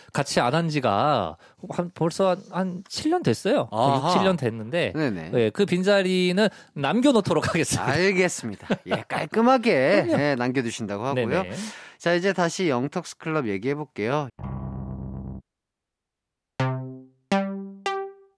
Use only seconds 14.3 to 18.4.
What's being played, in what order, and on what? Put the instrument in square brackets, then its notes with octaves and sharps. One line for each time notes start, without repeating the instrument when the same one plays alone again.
[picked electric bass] F#1 C2
[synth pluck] C3
G3
G4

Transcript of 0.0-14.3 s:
같이 안 한 지가 한 벌써 한, 한 7년 됐어요. 아하. 6, 7년 됐는데 네네. 네, 그 빈자리는 남겨놓도록 하겠습니다. 알겠습니다. 예, 깔끔하게 예, 남겨두신다고 하고요. 네네. 자, 이제 다시 영턱스 클럽 얘기해 볼게요.